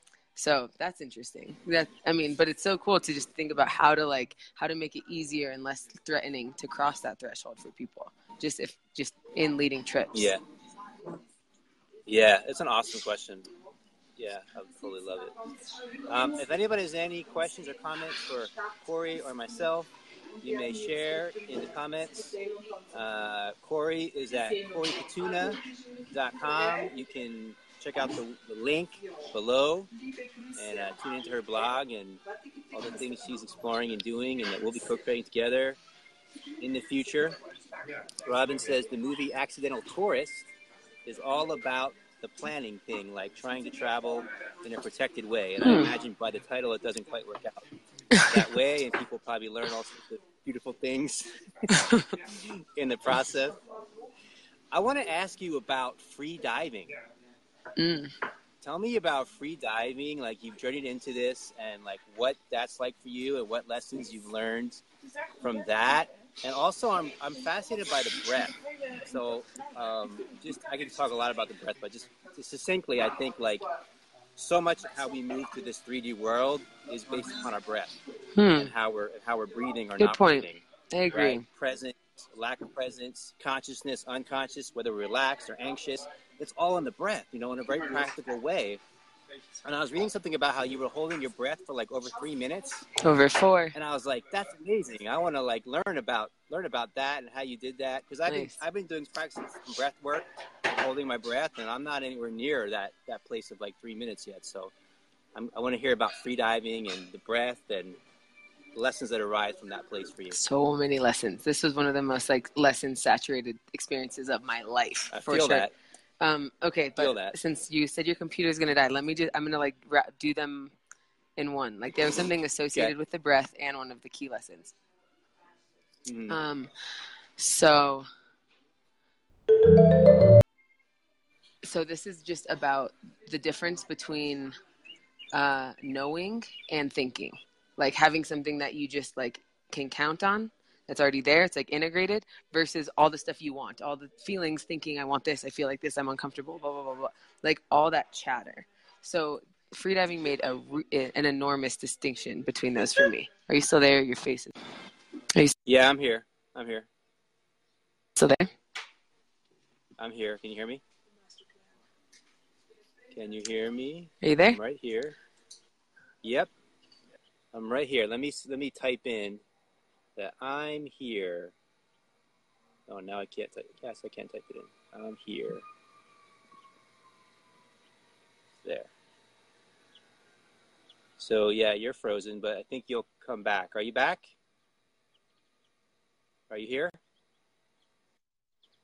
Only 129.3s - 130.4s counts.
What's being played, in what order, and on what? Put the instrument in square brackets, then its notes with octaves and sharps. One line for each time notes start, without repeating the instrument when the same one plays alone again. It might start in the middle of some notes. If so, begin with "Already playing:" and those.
[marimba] A4
F2 E3 G3 A#4
E5
C5
D5
A2 F3 D5